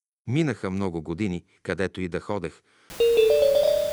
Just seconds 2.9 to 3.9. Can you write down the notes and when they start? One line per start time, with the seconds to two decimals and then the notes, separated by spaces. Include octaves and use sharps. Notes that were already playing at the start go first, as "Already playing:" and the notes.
3.00 A#4
3.17 A4
3.30 D5
3.42 C#5
3.55 D5
3.63 D#5
3.68 D5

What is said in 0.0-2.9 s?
Минаха много години, където и да ходех,